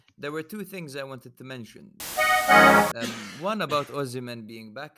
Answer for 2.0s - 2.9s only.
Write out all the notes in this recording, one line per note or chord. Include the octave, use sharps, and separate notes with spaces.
D#5 F#5
F2 D#3 G#3 C#4 D#5 F#5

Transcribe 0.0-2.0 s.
There were two things I wanted to mention.